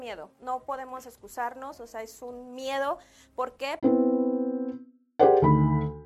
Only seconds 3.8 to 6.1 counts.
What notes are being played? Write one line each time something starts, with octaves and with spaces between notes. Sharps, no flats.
B3 C4 E4
G4 G#4 A#4 C5 D5 F#5
D2 D#3 B5